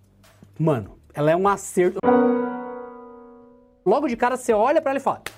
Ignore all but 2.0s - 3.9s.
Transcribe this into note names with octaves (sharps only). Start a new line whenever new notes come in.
B3 C#4 A#4 B4 F#5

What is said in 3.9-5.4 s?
Logo de cara você olha para ela e fala: